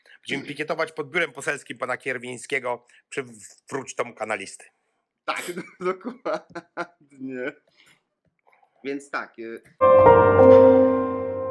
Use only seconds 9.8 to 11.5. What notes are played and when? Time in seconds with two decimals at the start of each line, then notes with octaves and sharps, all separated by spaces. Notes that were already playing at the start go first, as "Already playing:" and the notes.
Already playing: C5 D5 C6 D6
9.99 C6
10.06 A#4 A#5
10.38 C4 C5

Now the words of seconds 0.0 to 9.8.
będziemy pikietować pod biurem poselskim pana Kierwińskiego przy wróć tomu kanalisty. Tak, dokładnie. Więc tak, y,